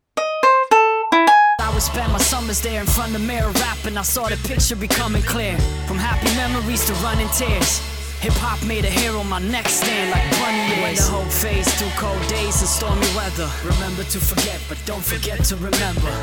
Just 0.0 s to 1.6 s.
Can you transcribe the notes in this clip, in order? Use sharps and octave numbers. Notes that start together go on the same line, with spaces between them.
D#5
C5
A4
E4
G#5